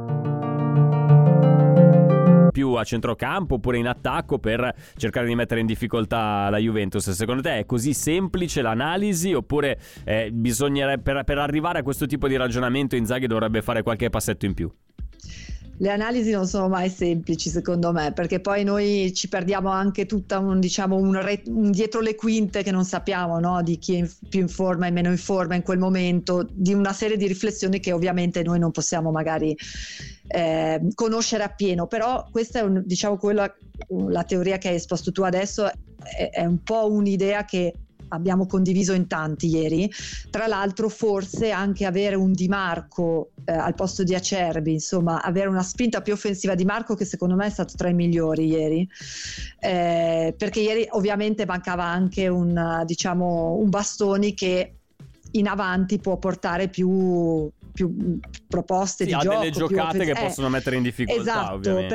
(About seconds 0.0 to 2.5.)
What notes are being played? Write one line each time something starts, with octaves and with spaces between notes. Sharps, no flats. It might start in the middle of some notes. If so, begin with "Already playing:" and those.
Already playing: A#2 A#3
D3
D3
A#3
A#3
D3
A#3
D3
F3
C4
F3
F3
F3
G4
F3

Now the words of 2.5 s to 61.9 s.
più a centrocampo oppure in attacco per cercare di mettere in difficoltà la Juventus. Secondo te è così semplice l'analisi oppure eh, bisognerebbe per, per arrivare a questo tipo di ragionamento Inzaghi dovrebbe fare qualche passetto in più? Le analisi non sono mai semplici secondo me perché poi noi ci perdiamo anche tutta un diciamo un, re- un dietro le quinte che non sappiamo no? di chi è in- più in forma e meno in forma in quel momento di una serie di riflessioni che ovviamente noi non possiamo magari eh, conoscere appieno però questa è un, diciamo quella la teoria che hai esposto tu adesso è, è un po' un'idea che abbiamo condiviso in tanti ieri. Tra l'altro, forse anche avere un Di Marco eh, al posto di Acerbi, insomma, avere una spinta più offensiva di Marco, che secondo me è stato tra i migliori ieri. Eh, perché ieri ovviamente mancava anche un, diciamo, un Bastoni che in avanti può portare più, più proposte Sì, di ha gioco. delle più giocate offens- che eh, possono mettere in difficoltà, Esatto, ovviamente.